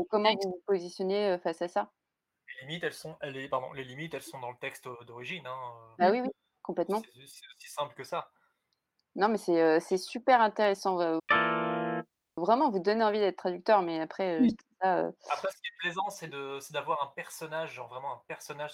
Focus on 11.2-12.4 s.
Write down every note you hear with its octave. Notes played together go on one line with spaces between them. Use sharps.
E3 A#3 F4 A4 D5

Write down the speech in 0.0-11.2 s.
comment vous vous positionnez face à ça? Les limites, elles sont, elles, pardon, les limites, elles sont dans le texte d'origine. Hein. Ah oui, oui, complètement. C'est aussi simple que ça. Non, mais c'est c'est super intéressant.